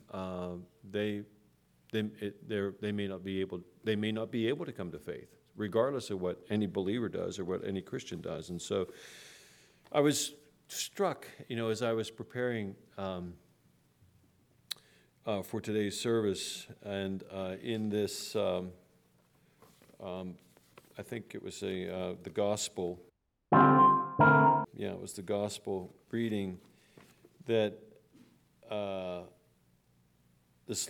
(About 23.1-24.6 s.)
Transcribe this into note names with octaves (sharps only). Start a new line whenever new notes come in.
D3 G3 C4 F4 C5
D3 A3 C4 E4 A#4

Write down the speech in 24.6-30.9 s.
Yeah, it was the gospel reading that uh, this